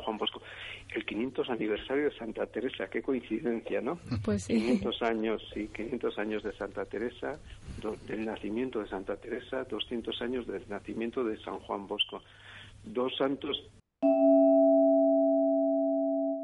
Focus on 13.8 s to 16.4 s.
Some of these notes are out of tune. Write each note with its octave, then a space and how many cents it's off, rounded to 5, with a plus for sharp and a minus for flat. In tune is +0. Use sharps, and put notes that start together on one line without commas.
C#4 +0 E5 +0 G5 -15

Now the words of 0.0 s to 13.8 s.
Juan Bosco, el 500 aniversario de Santa Teresa, qué coincidencia, ¿no? Pues 500 años, sí, 500 años de Santa Teresa, del nacimiento de Santa Teresa, 200 años del nacimiento de San Juan Bosco. Dos santos,